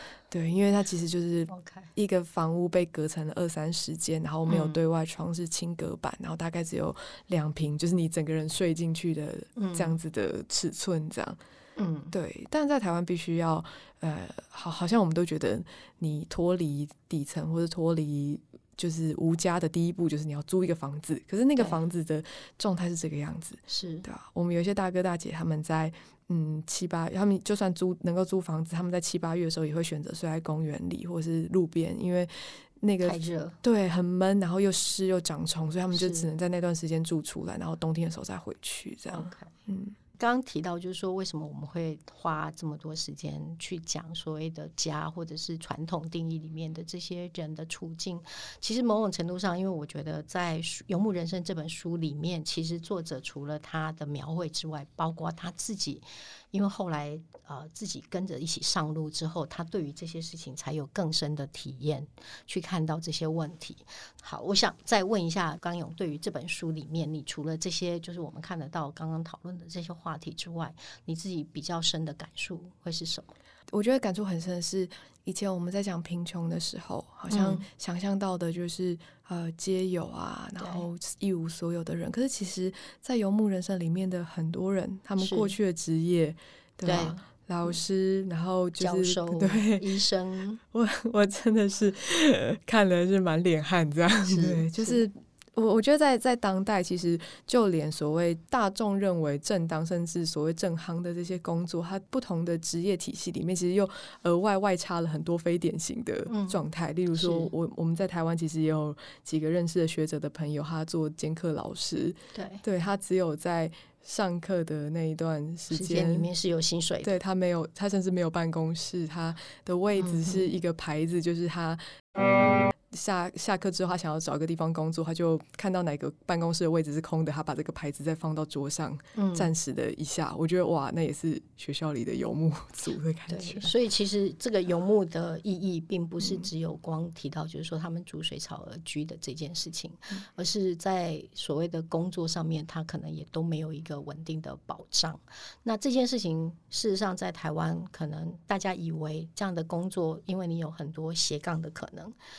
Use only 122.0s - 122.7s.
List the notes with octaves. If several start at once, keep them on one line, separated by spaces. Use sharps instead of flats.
B2 G3 B3
G#2 G#3